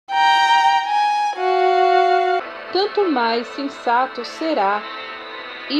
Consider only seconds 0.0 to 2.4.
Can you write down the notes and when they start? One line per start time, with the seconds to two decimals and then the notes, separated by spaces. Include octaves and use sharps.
0.11 G5 A#5
0.86 G#5
1.37 F#4 F5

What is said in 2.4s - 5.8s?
tanto mais sensato será e